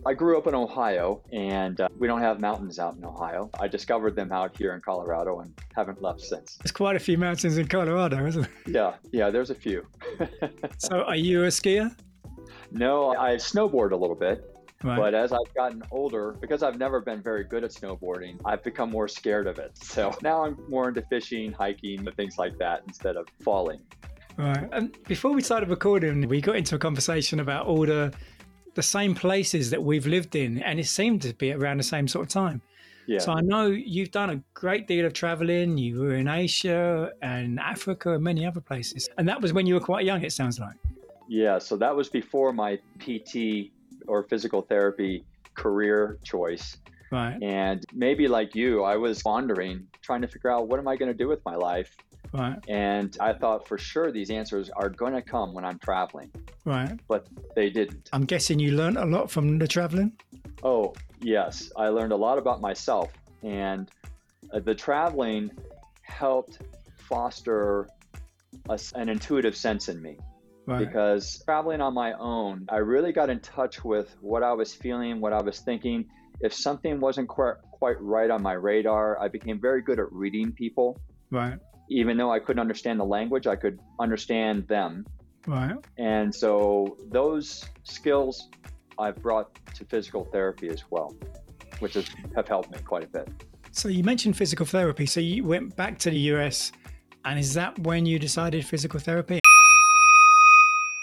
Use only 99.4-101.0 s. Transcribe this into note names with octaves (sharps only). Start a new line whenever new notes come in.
D#6 D#7